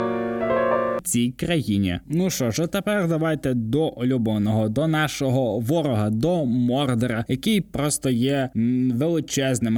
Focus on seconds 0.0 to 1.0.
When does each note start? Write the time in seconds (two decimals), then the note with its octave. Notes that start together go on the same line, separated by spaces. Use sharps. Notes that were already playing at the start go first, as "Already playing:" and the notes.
Already playing: A#2 F#3 A#3 C#5 D5
0.41 E5
0.50 C5
0.56 C#5
0.71 D5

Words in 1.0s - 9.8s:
цій країні. Ну що ж, а тепер давайте до улюбленого, до нашого ворога, до Мордера, який просто є величезним